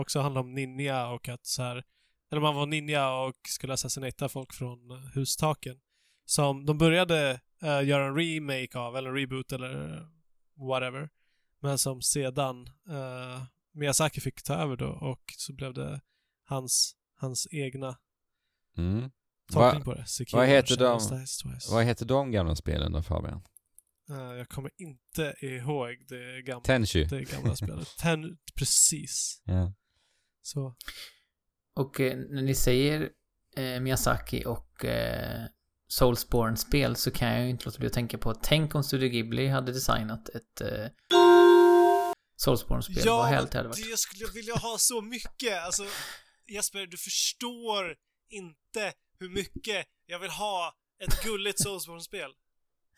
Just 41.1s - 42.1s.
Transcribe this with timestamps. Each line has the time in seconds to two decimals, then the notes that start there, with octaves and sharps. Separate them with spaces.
41.11 F4 G4 F5 A#5 C6